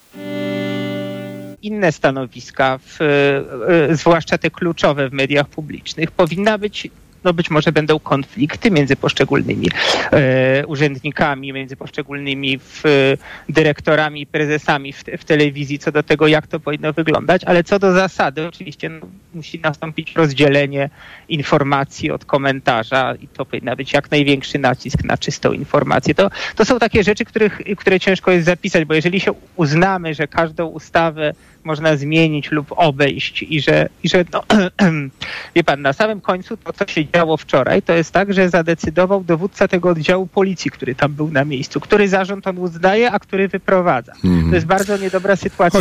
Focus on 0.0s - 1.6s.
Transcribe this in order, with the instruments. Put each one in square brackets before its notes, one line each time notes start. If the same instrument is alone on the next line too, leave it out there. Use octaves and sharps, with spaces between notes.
[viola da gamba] B2 G3 D4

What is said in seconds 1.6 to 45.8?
inne stanowiska, w, e, e, zwłaszcza te kluczowe w mediach publicznych. Powinna być no być może będą konflikty między poszczególnymi e, urzędnikami, między poszczególnymi w, dyrektorami i prezesami w, w telewizji co do tego, jak to powinno wyglądać, ale co do zasady oczywiście no, musi nastąpić rozdzielenie informacji od komentarza i to powinna być jak największy nacisk na czystą informację. To, to są takie rzeczy, których, które ciężko jest zapisać, bo jeżeli się uznamy, że każdą ustawę można zmienić lub obejść i że, i że no, wie pan, na samym końcu to, co się działo wczoraj, to jest tak, że zadecydował dowódca tego oddziału policji, który tam był na miejscu, który zarząd on uznaje, a który wyprowadza. Mhm. To jest bardzo niedobra sytuacja.